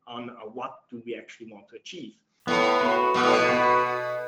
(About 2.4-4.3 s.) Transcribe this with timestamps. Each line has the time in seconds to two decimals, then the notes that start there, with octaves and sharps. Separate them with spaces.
2.47 A2 B3
2.81 F#4 B4
3.14 B2 B3
3.23 A2
3.30 B2
3.49 F#4 B4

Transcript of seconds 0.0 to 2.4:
on uh, what do we actually want to achieve.